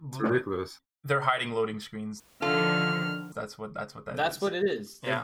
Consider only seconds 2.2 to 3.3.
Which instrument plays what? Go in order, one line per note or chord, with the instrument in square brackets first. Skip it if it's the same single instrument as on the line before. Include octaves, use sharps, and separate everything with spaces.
[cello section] D3 D#3 F3 [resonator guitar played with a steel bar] F4 A4 [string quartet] F6